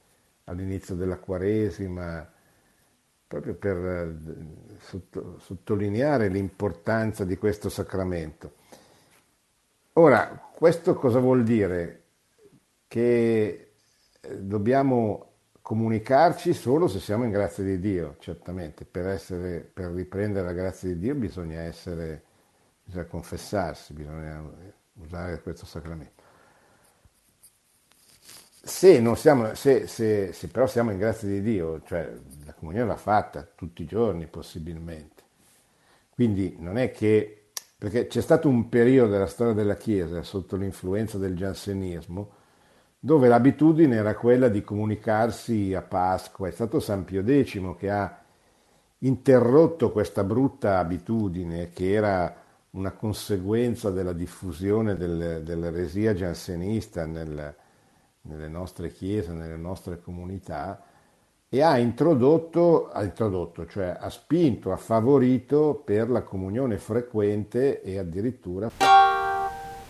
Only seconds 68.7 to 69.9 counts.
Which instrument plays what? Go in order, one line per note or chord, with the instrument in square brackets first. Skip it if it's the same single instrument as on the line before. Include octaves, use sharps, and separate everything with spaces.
[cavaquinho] G4 F5 C#6 [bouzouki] A#4 G5